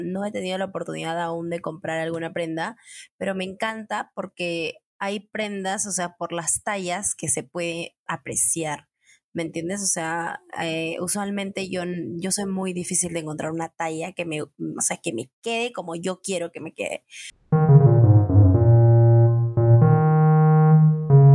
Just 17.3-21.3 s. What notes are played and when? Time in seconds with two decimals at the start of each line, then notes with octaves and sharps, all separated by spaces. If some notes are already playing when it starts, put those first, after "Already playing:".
17.52 D#3
17.68 C#3
17.80 C#3
17.86 A#2
18.03 G#2
18.29 F#2
18.36 G#2
18.43 F#2
18.54 A#2
19.57 A#2
19.81 D#3
21.10 C#3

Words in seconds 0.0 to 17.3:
no he tenido la oportunidad aún de comprar alguna prenda, pero me encanta porque hay prendas, o sea, por las tallas que se puede apreciar. ¿Me entiendes? O sea, eh, usualmente yo, yo soy muy difícil de encontrar una talla que me, o sea, que me quede como yo quiero que me quede.